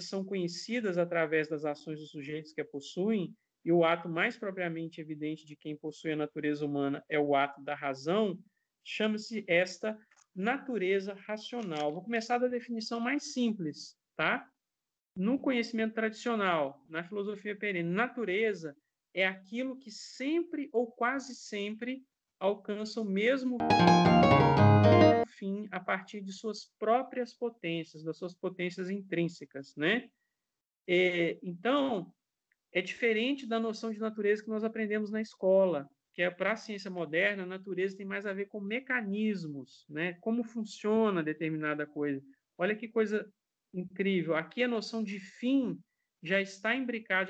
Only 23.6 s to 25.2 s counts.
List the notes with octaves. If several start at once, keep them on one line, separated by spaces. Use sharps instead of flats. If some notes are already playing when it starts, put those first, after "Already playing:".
Already playing: D#2
G#5
F3
G#5
D#2 F5
C#5
C#3
A#4
G#2 G#4
A#3 D#4
F4
D#4